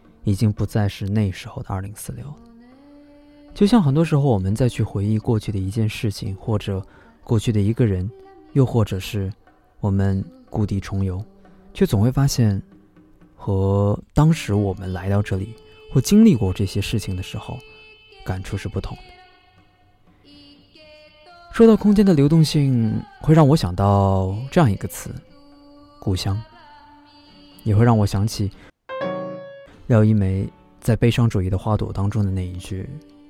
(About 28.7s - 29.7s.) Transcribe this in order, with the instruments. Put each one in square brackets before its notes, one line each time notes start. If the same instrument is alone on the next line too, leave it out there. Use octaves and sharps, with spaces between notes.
[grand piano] C5
[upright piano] C3 D#3 F#3 [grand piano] C#5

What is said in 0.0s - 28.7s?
已经不再是那时候的二零四六。就像很多时候，我们再去回忆过去的一件事情，或者过去的一个人，又或者是我们故地重游，却总会发现。和当时我们来到这里或经历过这些事情的时候，感触是不同的。说到空间的流动性，会让我想到这样一个词——故乡，也会让我想起